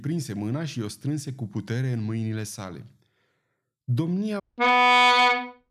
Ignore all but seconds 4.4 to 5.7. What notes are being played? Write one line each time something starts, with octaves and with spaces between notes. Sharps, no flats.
B3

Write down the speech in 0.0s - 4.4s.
prinse mâna și o strânse cu putere în mâinile sale. Domnia